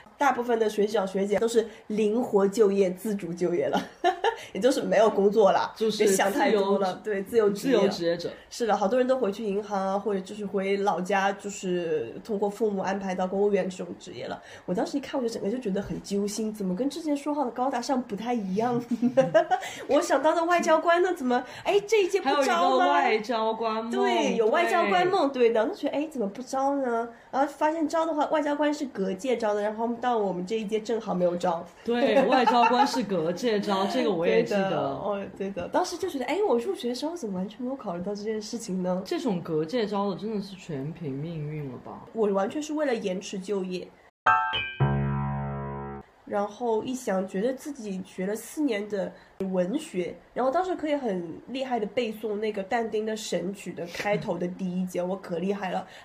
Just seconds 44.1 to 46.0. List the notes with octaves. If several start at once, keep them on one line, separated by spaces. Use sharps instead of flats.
F#5 A5 C#6 D#6 E6 G6
D7 D#7 F#7 G7
C#2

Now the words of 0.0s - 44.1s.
大部分的学长学姐都是灵活就业、自主就业了，也就是没有工作了，就是别想太多了，对，自由职自业由职业者，是的，好多人都回去银行啊，或者就是回老家，就是通过父母安排到公务员这种职业了。我当时一看，我就整个就觉得很揪心，怎么跟之前说好的高大上不太一样？我想当的外交官呢，怎么哎这一届不招吗？外交官梦，对，有外交官。梦，对的。那觉得哎，怎么不招呢？然后发现招的话，外交官是隔届招的，然后到我们这一届正好没有招。对，外交官是隔届招，这个我也记得。哦，对的。当时就觉得，哎，我入学的时候怎么完全没有考虑到这件事情呢？这种隔届招的真的是全凭命运了吧？我完全是为了延迟就业，